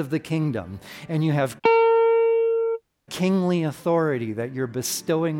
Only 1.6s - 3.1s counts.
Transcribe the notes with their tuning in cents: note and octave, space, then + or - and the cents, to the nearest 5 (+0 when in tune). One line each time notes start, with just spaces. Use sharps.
A#4 -35